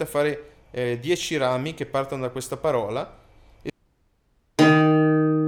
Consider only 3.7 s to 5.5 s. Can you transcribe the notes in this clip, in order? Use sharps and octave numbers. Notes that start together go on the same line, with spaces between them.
D#3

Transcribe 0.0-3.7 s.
a fare 10 eh, rami che partono da questa parola e